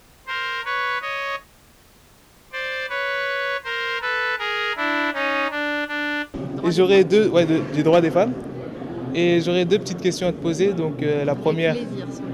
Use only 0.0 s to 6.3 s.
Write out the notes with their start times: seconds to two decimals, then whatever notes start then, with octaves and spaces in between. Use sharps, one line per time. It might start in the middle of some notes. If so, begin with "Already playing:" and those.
0.27 A#4 C5
0.65 B4 C#5
1.02 C#5 D#5
2.52 C5 D5
2.89 B4 C#5
3.64 A#4 C5
4.02 A4 B4
4.38 G#4 A#4
4.76 D4 E4
5.13 C#4 D#4
5.51 D4
5.88 D4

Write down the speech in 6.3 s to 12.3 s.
Et j'aurais deux, ouais, de- des droits des femmes. Et j'aurais deux petites questions à te poser. Donc euh, la première, plaisir,